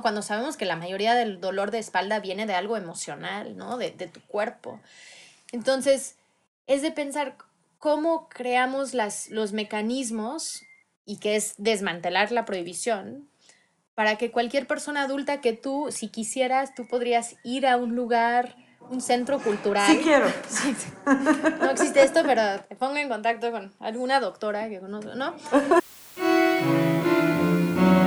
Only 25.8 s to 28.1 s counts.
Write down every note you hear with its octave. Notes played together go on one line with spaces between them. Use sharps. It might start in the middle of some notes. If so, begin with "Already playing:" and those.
E4 F#4
C#3 E3
E3 D4 F4
F2 F4
E2 F#3 C#4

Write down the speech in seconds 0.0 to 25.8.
Cuando sabemos que la mayoría del dolor de espalda viene de algo emocional, ¿no? De, de tu cuerpo. Entonces, es de pensar cómo creamos las, los mecanismos y que es desmantelar la prohibición para que cualquier persona adulta que tú, si quisieras, tú podrías ir a un lugar, un centro cultural. Sí quiero. No existe esto, pero te pongo en contacto con alguna doctora que conozco, ¿no?